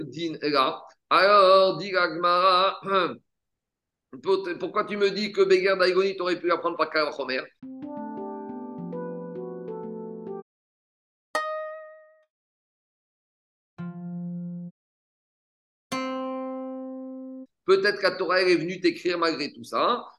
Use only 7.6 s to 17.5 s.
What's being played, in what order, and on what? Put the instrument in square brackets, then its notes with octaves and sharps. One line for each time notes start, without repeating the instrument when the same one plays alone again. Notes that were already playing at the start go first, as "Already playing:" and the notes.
[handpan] C4
D4
A3
G4
B3
F3
B4
F#4
A4
A3
G4
[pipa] D#5
[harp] F3
[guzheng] C4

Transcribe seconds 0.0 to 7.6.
din-là. Alors, dit Agmara, pourquoi tu me dis que Beger Daigoni t'aurais pu apprendre par Kalvachomer